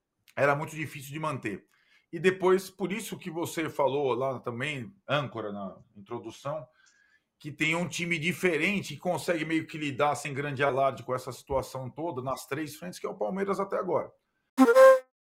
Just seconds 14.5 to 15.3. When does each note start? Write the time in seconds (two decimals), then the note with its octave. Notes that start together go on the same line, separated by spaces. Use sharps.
14.58 C4
14.66 A#4
14.74 C5